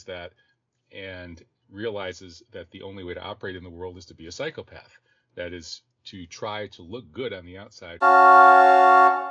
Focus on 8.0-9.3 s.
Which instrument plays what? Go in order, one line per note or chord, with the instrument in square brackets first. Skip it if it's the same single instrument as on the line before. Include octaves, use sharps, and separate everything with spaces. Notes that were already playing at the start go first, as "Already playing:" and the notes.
[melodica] C#4 F#4 F5 A5